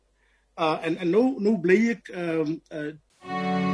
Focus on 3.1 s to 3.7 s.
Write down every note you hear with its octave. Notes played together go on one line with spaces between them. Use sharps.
F#2 D3 F#3 F#4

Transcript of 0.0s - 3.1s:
Uh en en nou nou bly ek ehm um, uh